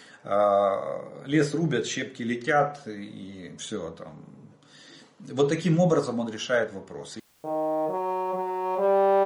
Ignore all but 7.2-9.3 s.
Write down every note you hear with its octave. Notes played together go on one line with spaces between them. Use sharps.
D#3
F#3
F#3
G3